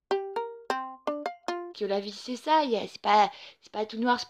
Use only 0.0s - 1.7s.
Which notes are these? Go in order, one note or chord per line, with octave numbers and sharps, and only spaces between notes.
G4
A#4
C4
D4
F5
F4